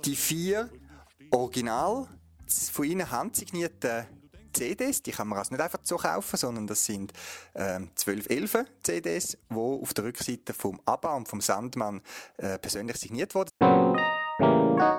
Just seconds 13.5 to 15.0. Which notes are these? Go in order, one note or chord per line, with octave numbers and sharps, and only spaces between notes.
A#2 C#3 F#3 B3 C4
D#5 A#5
A2 C#3 E3 G3 A#3
D#4 F#4 C#5